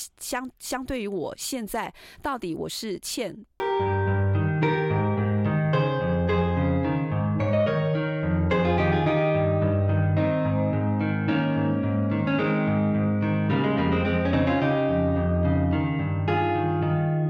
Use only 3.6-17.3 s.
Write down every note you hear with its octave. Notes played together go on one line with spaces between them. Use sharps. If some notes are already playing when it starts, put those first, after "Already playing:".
Already playing: G4 A#4
G2
G2
D#3
D#3 G4 A#4
G#2
G#2
D#3
C#3 G#4 C5
F2
F2 G#4 C5
C#3
D#3
G#2
G#2 C#5
D#5
D#3 A#4 C#5
D#3
F2
F2 G#4 C5
F4 G#4
D#3 D#4 G4
F4 G#4
D#3 D#4 G4
G2
G2
D#3
D#3 C4 D#4
G#2
G#2
D#3
D#3 A#3 C#4
G#2
G#2
D#3
C#4
D#3 G#3 C4
G#2
G#2
D#3
C#3 G3 A#3
G#3
F2 G3 A#3
G#3 C4
F2 G#3 C4
C#4
C#3 C4 D#4
C#4 F4
C#3 D#4 G4
F2
F2
C#3
D#3
G2
G2 F4 G#4
D#3
D#3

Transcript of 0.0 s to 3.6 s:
相。相对于我现在，到底我是欠，